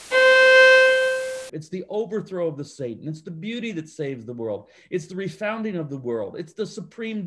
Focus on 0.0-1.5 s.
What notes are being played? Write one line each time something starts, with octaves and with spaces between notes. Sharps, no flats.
C5